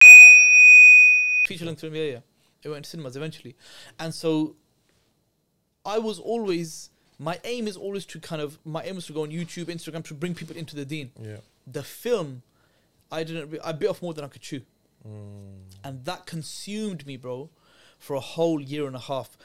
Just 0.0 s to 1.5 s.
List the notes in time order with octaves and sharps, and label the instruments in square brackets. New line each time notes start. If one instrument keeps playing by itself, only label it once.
[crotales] D#7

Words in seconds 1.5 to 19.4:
feature length film, yeah, yeah. It went to cinemas eventually, and so I was always my aim is always to kind of my aim was to go on YouTube, Instagram to bring people into the dean. Yeah. The film, I didn't. re- I bit off more than I could chew, Mm. and that consumed me, bro, for a whole year and a half.